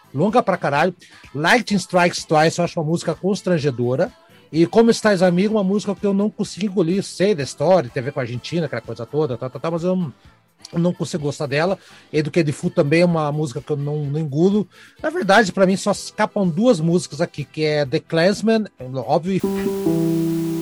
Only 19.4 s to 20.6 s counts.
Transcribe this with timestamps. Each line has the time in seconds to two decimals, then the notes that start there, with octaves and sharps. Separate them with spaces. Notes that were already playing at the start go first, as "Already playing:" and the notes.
19.43 G3
19.66 G3
19.86 E3